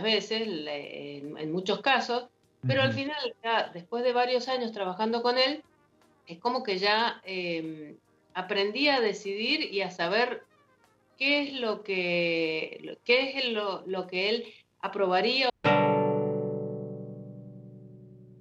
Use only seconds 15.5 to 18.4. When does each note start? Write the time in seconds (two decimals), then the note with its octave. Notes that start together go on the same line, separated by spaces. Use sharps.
15.64 B2 D3 F#3 G3 A4 A#4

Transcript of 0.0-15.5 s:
veces, en, muchos casos. Pero al final, después de varios años trabajando con él, es como que ya eh, aprendí a decidir y a saber qué es lo que, qué es lo, lo que él aprobaría